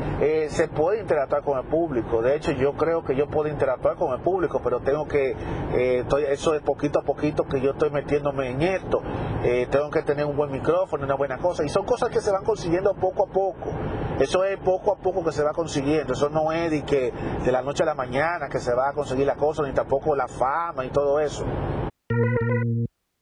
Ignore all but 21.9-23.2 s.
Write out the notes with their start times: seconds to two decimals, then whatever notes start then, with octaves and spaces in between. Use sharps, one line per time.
22.10 A#2 A#4
22.23 B4
22.36 A#2 A#4
22.49 B4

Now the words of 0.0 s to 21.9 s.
eh, se puede interactuar con el público, de hecho yo creo que yo puedo interactuar con el público, pero tengo que, eh, estoy, eso es poquito a poquito que yo estoy metiéndome en esto, eh, tengo que tener un buen micrófono, una buena cosa, y son cosas que se van consiguiendo poco a poco. Eso es poco a poco que se va consiguiendo. Eso no es de que de la noche a la mañana que se va a conseguir la cosa, ni tampoco la fama y todo eso.